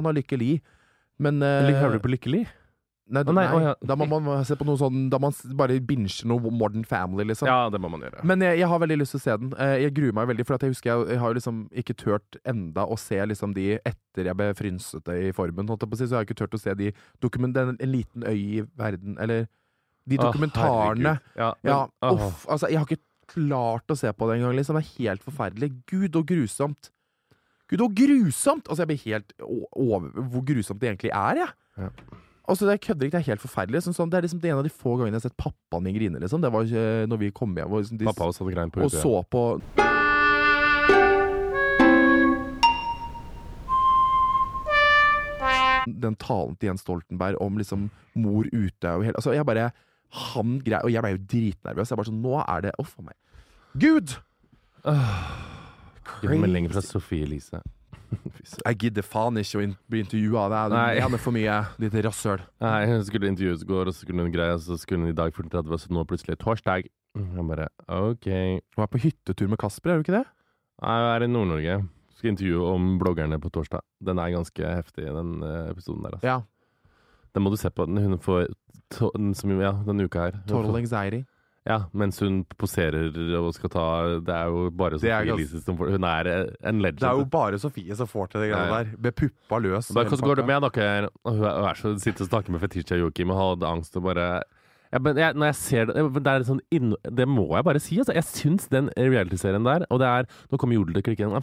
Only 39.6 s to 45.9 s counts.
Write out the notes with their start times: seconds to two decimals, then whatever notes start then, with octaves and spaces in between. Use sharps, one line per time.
39.78 D4 G#4 G#5
40.89 G4 F#5 G5
41.53 C#5
41.80 C4 E4 A5
42.63 A#5
43.69 C6
44.67 D5
45.41 C4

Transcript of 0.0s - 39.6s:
man ha lykkelig. Men uh, Hører du på Lykkelig? Nei, nei, nei, å, ja. da må man se på noe sånn Da man bare binger noe Modern Family, liksom. Ja, det må man gjøre. Men jeg, jeg har veldig lyst til å se den. Eh, Jeg gruer meg veldig, for at jeg husker jeg, jeg har liksom ikke turt enda å se liksom de etter jeg ble frynsete i formen, holdt jeg på å si, så jeg har ikke turt å se de dokument... Den, en liten øy i verden, eller de dokumentarene. herregud. Ja, men, Ja, uff. Altså, jeg har ikke klart å se på det engang, liksom. Det er helt forferdelig. Gud, og grusomt. Gud, og grusomt! Altså, jeg blir helt over hvor grusomt det egentlig er, jeg. Ja. Altså, det er kødder ikke, det er helt forferdelig. Sånn, sånn, det er liksom det en av de få gangene jeg har sett pappaen min grine, liksom. Det var ikke når vi kom hjem og, liksom, de, på og så på